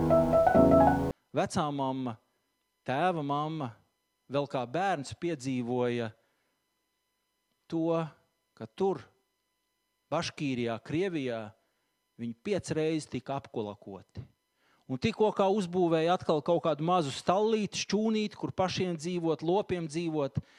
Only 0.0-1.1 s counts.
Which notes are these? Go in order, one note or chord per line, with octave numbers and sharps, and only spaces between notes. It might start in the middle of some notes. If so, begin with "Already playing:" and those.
Already playing: E2 D#3
E5
E5
F#5
E2 C#3 F#3 E5
E5
G#5
F#5